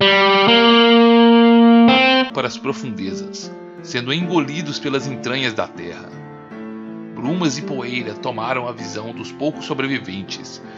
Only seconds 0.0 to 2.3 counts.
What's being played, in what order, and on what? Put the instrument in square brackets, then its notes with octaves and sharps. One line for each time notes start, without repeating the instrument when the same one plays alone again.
[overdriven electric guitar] G3
A#3
C4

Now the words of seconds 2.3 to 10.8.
para as profundezas, sendo engolidos pelas entranhas da terra. Brumas e poeira tomaram a visão dos poucos sobreviventes,